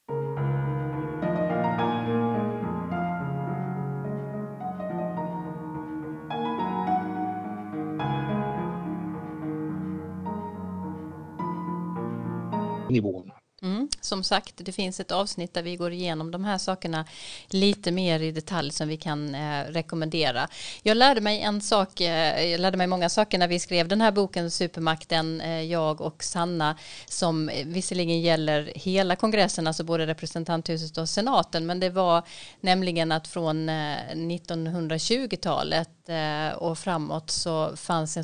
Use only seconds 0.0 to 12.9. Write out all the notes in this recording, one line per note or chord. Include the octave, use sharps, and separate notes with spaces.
C#3 A#4
C#2
D#3
D#2
F3 D#5
D#5
A#2 F5
A#5
A#2 G#5
A#3
G#3
F2
F3 F5
C#3
F#3
C#3
G#3 D#5
G#3
F#2 F#5
D#5
F3
D#5
D#2 A#5
D#2
D#2
D#2
A#3 G#5
B5
F#3 A#5
G#2 F#5
G#2
G#2
D#3
C#2 G#5
G#3
F3
G#2
D#2
D#3
F#2
F#2
G#3 A#5
F#2
D#2
D#2
F3 B5
F3
A#2
F3
G#3 A#5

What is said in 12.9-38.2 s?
nivåerna. Mm, som sagt, det finns ett avsnitt där vi går igenom de här sakerna lite mer i detalj som vi kan eh, rekommendera. Jag lärde mig en sak, eh, jag lärde mig många saker när vi skrev den här boken Supermakten, eh, jag och Sanna, som visserligen gäller hela kongressen, alltså både representanthuset och senaten, men det var nämligen att från eh, 1920-talet Eh, och framåt så fanns en